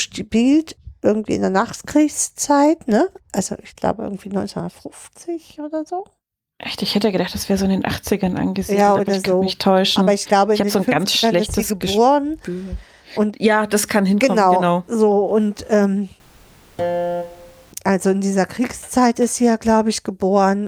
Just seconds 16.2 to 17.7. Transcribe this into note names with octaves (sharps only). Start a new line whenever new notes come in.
F3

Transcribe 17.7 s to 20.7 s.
also in dieser Kriegszeit ist sie ja, glaube ich, geboren